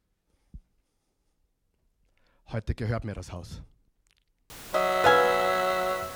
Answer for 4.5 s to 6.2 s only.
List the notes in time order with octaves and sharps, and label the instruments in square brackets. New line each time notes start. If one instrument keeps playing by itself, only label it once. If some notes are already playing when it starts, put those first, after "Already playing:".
[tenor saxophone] F#3 [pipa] D#5 [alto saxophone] E5
[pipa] B3 F5 G#5 [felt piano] B4 E6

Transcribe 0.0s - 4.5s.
Heute gehört mir das Haus.